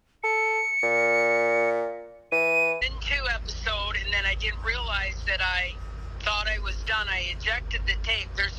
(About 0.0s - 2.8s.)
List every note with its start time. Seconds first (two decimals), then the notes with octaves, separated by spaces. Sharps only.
0.23 A4 C#7
0.83 A#2
2.32 E3 D#7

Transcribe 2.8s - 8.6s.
and two episode, and then I didn't realize that I thought I was done. I ejected the tape. There's